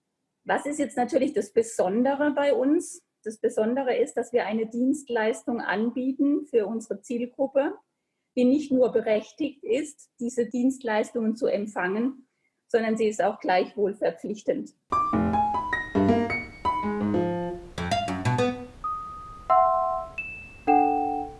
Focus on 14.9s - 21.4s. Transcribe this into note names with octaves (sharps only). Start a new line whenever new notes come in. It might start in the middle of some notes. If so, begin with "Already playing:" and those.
D6
F1
G#5
B5
A#6
G2
A#3
C#7
B5
G#3
G#2
F3
F2
F5
F#2
B2
B3
D#6
E5 F#5 C6 E6
E7
D4 A4 F#5 G5 E7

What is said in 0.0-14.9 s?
Was ist jetzt natürlich das Besondere bei uns? Das Besondere ist, dass wir eine Dienstleistung anbieten für unsere Zielgruppe, die nicht nur berechtigt ist, diese Dienstleistungen zu empfangen, sondern sie ist auch gleichwohl verpflichtend.